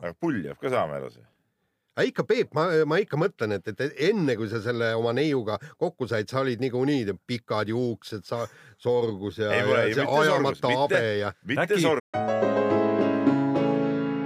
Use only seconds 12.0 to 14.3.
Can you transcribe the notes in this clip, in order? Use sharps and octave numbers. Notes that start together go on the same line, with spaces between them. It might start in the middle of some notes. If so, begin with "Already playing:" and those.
A2 D#5 F#5
C#5 E5
G#3 C#4 C5 D#5
G#4 C5
A2 E4 G#4
G#3 C#4
C#3
E3 A3 C#4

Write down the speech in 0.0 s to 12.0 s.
aga pull jääb ka saama ju. Aga ikka, Peep, ma, ma ikka mõtlen, et, et enne kui sa selle oma neiuga kokku said, sa olid niikuinii pikad juuksed, sa sorgus ja, ja ei- see ajamata habe ja äkki,